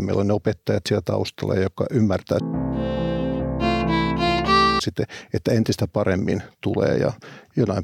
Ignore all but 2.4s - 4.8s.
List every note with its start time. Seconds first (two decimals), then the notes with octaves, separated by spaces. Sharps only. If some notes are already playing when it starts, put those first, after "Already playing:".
Already playing: C3 E3 A3
2.53 C2
2.75 A3 C4
2.97 E3
3.18 C3
3.39 C2
3.60 A3 F4
3.82 E3
3.89 E4
4.04 C3
4.18 F4
4.25 C2
4.46 A3 G4